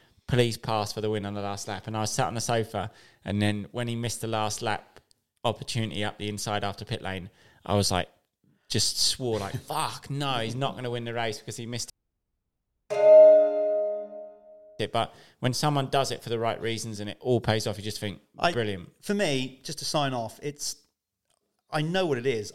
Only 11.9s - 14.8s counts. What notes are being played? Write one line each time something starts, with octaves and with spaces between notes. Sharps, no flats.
G#3 D4 D#5 F5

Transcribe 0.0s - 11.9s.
Please pass for the win on the last lap. And I was sat on the sofa, and then when he missed the last lap opportunity up the inside after pit lane, I was like, just swore like, fuck, no, he's not going to win the race because he missed